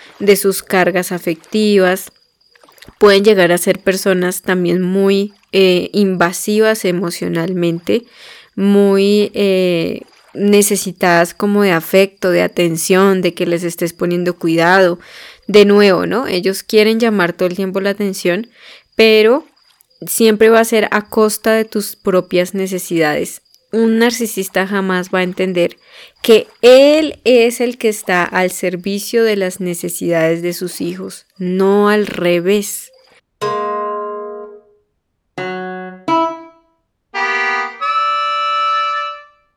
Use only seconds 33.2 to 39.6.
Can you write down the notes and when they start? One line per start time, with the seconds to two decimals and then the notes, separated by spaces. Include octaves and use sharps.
33.42 G#3 A#3
35.38 F#3
36.08 E4
37.15 A#3 B3 G4
37.82 D5 E6